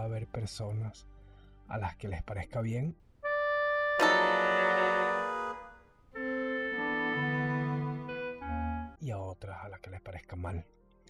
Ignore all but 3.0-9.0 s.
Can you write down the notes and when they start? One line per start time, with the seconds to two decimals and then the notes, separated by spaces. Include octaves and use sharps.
3.25 D5
3.99 F3 F#3 A#3 D#4 G#4 A4 B4
6.15 C4 A4
6.75 E3 B3 D4
7.15 D3
8.08 B4
8.41 D#2 C#4